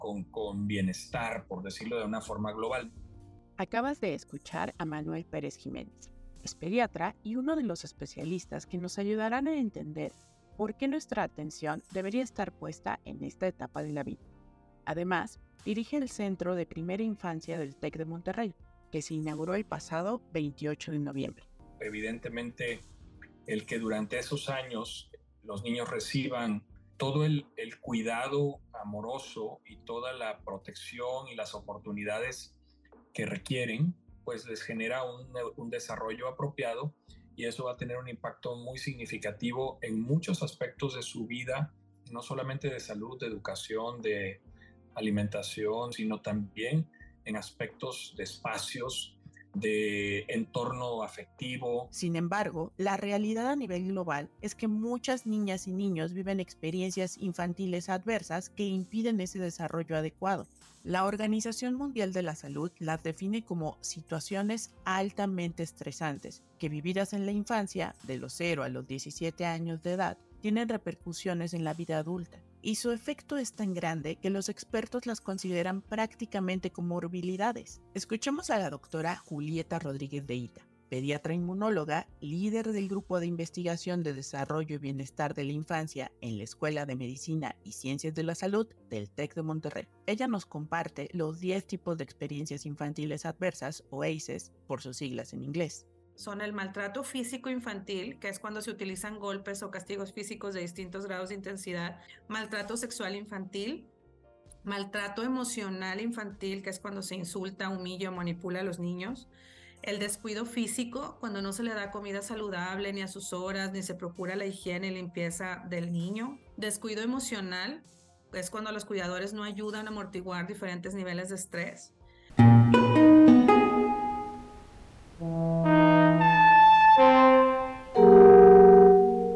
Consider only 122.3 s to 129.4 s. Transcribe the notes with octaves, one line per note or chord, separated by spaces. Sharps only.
A#2
B4
D#4
B3
G#4
E3
D#4
A5
C4 C5
F#3 A#3 G4 G#4 A#4 F#5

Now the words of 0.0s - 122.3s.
con, con bienestar, por decirlo de una forma global. Acabas de escuchar a Manuel Pérez Jiménez, es pediatra y uno de los especialistas que nos ayudarán a entender por qué nuestra atención debería estar puesta en esta etapa de la vida. Además, dirige el Centro de Primera Infancia del TEC de Monterrey, que se inauguró el pasado 28 de noviembre. Evidentemente, el que durante esos años los niños reciban todo el, cuidado amoroso y toda la protección y las oportunidades que requieren, pues les genera un desarrollo apropiado y eso va a tener un impacto muy significativo en muchos aspectos de su vida, no solamente de salud, de educación, de alimentación, sino también en aspectos de espacios, de entorno afectivo. Sin embargo, la realidad a nivel global es que muchas niñas y niños viven experiencias infantiles adversas que impiden ese desarrollo adecuado. La Organización Mundial de la Salud las define como situaciones altamente estresantes, que vividas en la infancia, de los 0 a los 17 años de edad, tienen repercusiones en la vida adulta y su efecto es tan grande que los expertos las consideran prácticamente como morbilidades. Escuchemos a la doctora Julieta Rodríguez de Ita, pediatra inmunóloga, líder del grupo de investigación de desarrollo y bienestar de la infancia en la Escuela de Medicina y Ciencias de la Salud del TEC de Monterrey. Ella nos comparte los 10 tipos de experiencias infantiles adversas o ACEs por sus siglas en inglés son el maltrato físico infantil, que es cuando se utilizan golpes o castigos físicos de distintos grados de intensidad, maltrato sexual infantil, maltrato emocional infantil, que es cuando se insulta, humilla o manipula a los niños, el descuido físico, cuando no se le da comida saludable ni a sus horas, ni se procura la higiene y limpieza del niño, descuido emocional, es cuando los cuidadores no ayudan a amortiguar diferentes niveles de estrés,